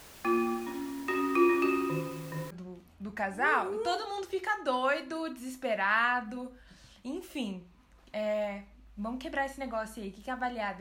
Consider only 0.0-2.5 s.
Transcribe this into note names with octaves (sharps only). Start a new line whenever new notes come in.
A#3 F4
C#4
C#4 F#4
F4
C#4
F#4
D#3
D#3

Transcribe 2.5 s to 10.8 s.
do, do casal e todo mundo fica doido, desesperado. Enfim, é, vamos quebrar esse negócio aí. O que que é avaliado